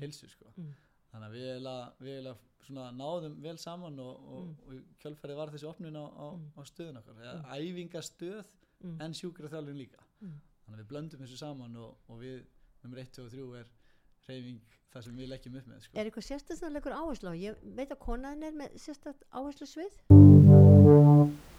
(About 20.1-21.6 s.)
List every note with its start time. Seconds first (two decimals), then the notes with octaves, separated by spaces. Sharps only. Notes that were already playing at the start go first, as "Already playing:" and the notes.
Already playing: G2 D3
20.42 G2 D3
20.84 D3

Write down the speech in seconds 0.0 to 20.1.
heilsu sko Mm. Þannig að við eiginlega, við eiginlega svona náðum vel saman og, og, Mm. og kjölfærið var þessi opnun á, á, Mm. á stöðun okkar eða æfingastöð Mm. en sjúkraþjálfun líka Mm. þannig að við blöndum þessu saman og, og við nummer 1, 2 og 3 er hreyfing það sem við leggjum upp með sko. Er eitthvað sérstaklega áherslu á? Ég veit að konaðin er með sérstaklega áherslu svið,